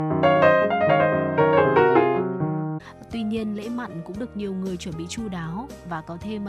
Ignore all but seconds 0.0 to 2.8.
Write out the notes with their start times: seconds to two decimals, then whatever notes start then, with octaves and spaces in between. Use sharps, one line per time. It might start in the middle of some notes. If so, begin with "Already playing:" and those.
Already playing: D#3
0.10 F#2
0.23 C#5 F5
0.36 F#2
0.42 C5 D#5
0.62 G#3
0.70 F5
0.81 D#5
0.87 D#3 C#5 F5
1.00 C5 D#5
1.12 F#2
1.38 D#3 A#4 C#5
1.53 C#5
1.57 G#4 C5
1.64 C3
1.76 F#4 A#4
1.89 C3
1.95 F4 G#4
2.14 F#3
2.40 D#3